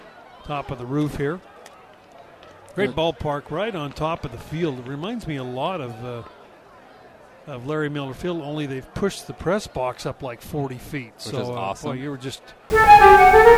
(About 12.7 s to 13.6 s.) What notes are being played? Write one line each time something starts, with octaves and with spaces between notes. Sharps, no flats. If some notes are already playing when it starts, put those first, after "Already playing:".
A4
G#5
G4
F#5
A4
A#4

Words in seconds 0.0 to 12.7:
top of the roof here. Great ballpark right on top of the field. It reminds me a lot of uh, of Larry Miller Field, only they've pushed the press box up like 40 feet. so, is uh, awesome. boy, you were just